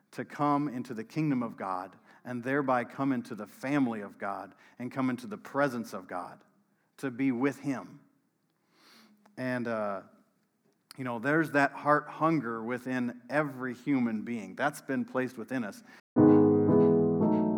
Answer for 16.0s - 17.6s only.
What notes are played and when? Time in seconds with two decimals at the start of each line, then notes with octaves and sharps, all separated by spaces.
16.16 G#2 D#3 G#3 B3
16.67 E3 G#3 B3
17.20 F#3 A3 D#4